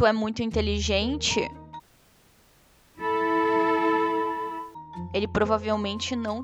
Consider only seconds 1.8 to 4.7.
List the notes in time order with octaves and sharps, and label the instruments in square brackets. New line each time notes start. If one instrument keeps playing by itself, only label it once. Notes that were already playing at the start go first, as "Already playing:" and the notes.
[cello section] E4 A4 [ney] B5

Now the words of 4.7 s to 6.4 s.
ele provavelmente não